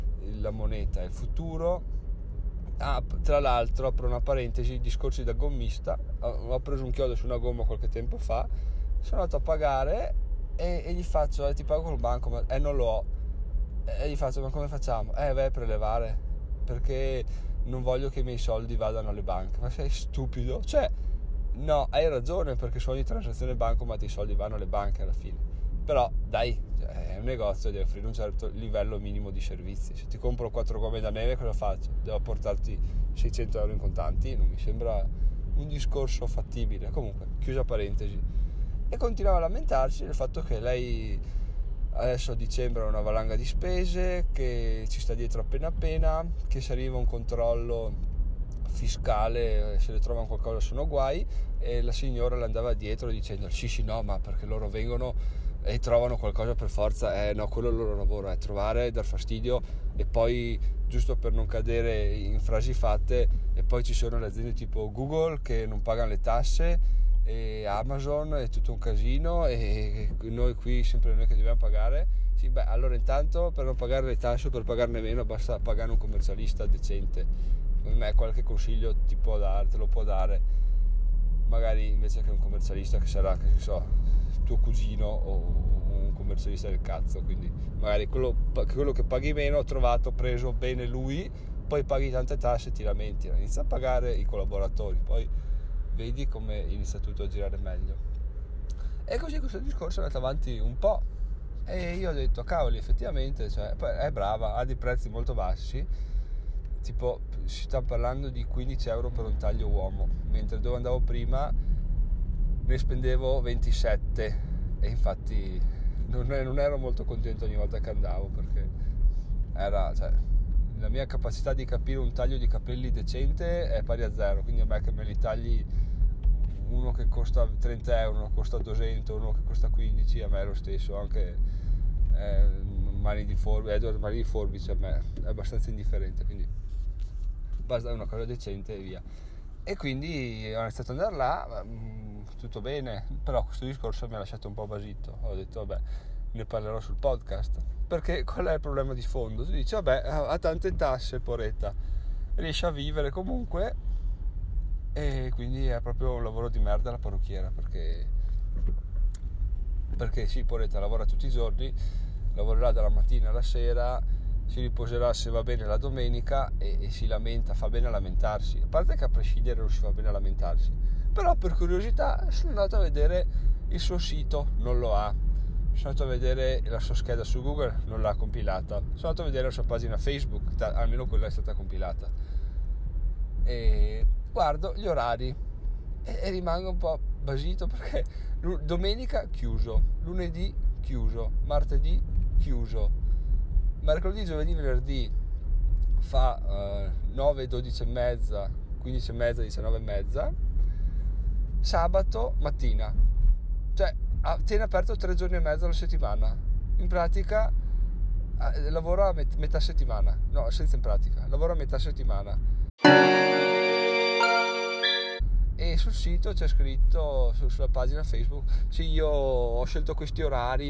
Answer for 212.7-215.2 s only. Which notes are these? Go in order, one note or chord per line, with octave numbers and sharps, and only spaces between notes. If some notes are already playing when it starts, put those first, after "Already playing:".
C#3 F#3 A#3 D4 D6
A#4 F5
G#6 A6 B6